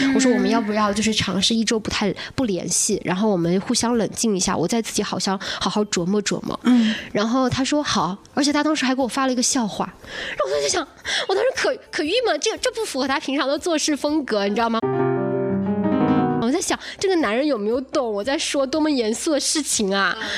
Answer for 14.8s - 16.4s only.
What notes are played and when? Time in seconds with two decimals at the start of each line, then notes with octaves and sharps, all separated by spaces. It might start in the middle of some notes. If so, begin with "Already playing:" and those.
14.82 C3 G4
14.93 F4
14.99 C3
15.16 G3
15.32 G3
15.50 G2
15.66 G#3
15.83 G2 D#4
15.92 C4
16.00 D#3 B3
16.08 C4
16.17 B2 B3